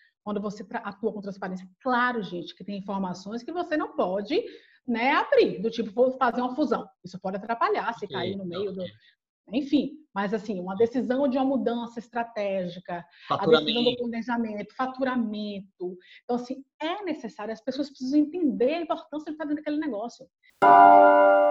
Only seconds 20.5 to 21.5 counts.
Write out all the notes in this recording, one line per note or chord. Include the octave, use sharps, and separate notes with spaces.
G3 D4 F5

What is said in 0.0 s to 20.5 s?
Quando você atua com transparência, claro, gente, que tem informações que você não pode né, abrir, do tipo, vou fazer uma fusão. Isso pode atrapalhar se okay, cair no meio okay. do. Enfim, mas assim, uma decisão de uma mudança estratégica, a decisão do planejamento, faturamento. Então, assim, é necessário, as pessoas precisam entender a importância de estar dentro daquele negócio.